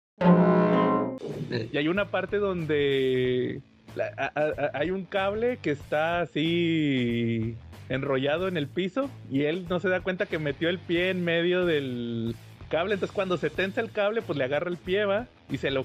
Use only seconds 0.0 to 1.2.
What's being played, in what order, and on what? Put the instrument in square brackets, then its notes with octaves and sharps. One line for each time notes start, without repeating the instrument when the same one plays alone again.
[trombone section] B1 [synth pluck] F3 [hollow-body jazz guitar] F#3 [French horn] G#3
[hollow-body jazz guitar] C4